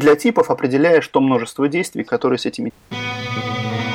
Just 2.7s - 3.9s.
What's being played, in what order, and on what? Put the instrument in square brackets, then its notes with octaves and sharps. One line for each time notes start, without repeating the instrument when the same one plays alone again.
[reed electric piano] A2 [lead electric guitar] B3
[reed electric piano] B2
A#2
A2
G#2
A2
[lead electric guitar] A#3
[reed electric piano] A#2 [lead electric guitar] B3